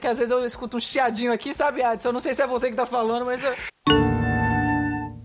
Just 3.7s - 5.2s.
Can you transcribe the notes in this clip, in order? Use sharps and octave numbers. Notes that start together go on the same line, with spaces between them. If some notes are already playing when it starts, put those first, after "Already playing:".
A1 D#2 D3 A4 F#5 A5 C#6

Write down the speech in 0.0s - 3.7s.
que às vezes eu escuto um chiadinho aqui, sabe, Adson? Eu não sei se é você que tá falando, mas eu